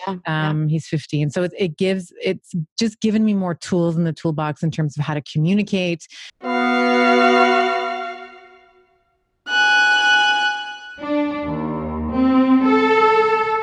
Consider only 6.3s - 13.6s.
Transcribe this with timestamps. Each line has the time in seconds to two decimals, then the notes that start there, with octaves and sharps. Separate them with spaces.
6.45 B3 F#4 F5
9.49 G#5 F#6
11.01 D4
11.45 D#2
12.11 C4
12.64 A4